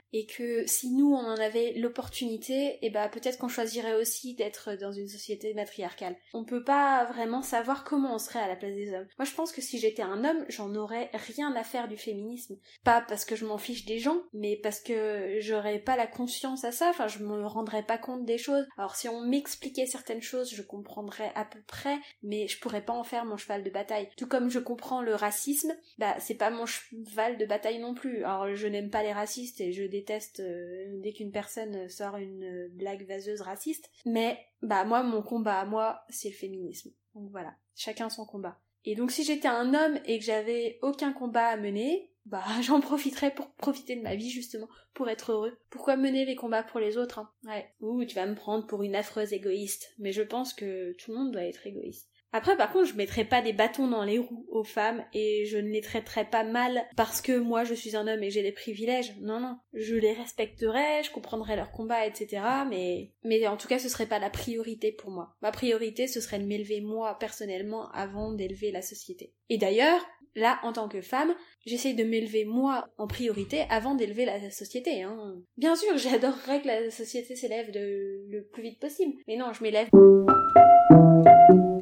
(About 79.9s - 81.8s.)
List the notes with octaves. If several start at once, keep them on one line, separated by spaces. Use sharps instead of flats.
G3
E6
F5
E3
F5
F#3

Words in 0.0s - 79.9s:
et que si nous on en avait l'opportunité, et eh ben peut-être qu'on choisirait aussi d'être dans une société matriarcale. On peut pas vraiment savoir comment on serait à la place des hommes. Moi je pense que si j'étais un homme, j'en aurais rien à faire du féminisme. Pas parce que je m'en fiche des gens, mais parce que j'aurais pas la conscience à ça, enfin je me rendrais pas compte des choses. Alors si on m'expliquait certaines choses, je comprendrais à peu près, mais je pourrais pas en faire mon cheval de bataille. Tout comme je comprends le racisme, bah c'est pas mon cheval de bataille non plus. Je n'aime pas les racistes et je déteste euh, dès qu'une personne sort une blague vaseuse raciste, mais bah moi mon combat à moi c'est le féminisme. Donc voilà, chacun son combat. Et donc si j'étais un homme et que j'avais aucun combat à mener, bah j'en profiterais pour profiter de ma vie justement, pour être heureux. Pourquoi mener les combats pour les autres hein? Ouais. Ouh, tu vas me prendre pour une affreuse égoïste, mais je pense que tout le monde doit être égoïste. Après, par contre, je mettrais pas des bâtons dans les roues aux femmes et je ne les traiterais pas mal parce que moi je suis un homme et j'ai des privilèges. Non, non. Je les respecterais, je comprendrais leurs combats, etc. Mais, mais en tout cas, ce serait pas la priorité pour moi. Ma priorité, ce serait de m'élever moi personnellement avant d'élever la société. Et d'ailleurs, là, en tant que femme, j'essaye de m'élever moi en priorité avant d'élever la société. Hein. Bien sûr, j'adorerais que la société s'élève le plus vite possible, mais non, je m'élève